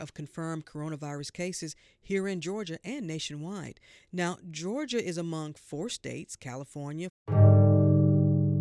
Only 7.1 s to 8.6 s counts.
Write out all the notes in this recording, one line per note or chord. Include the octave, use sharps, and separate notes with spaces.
G#2 D3 G3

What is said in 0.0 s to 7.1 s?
of confirmed coronavirus cases here in Georgia and nationwide. Now, Georgia is among four states California,